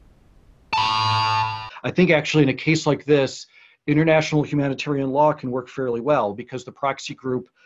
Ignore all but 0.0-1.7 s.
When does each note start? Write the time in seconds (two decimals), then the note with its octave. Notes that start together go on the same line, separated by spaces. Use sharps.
0.73 A5 B5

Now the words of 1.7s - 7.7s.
I think actually in a case like this, international humanitarian law can work fairly well because the proxy group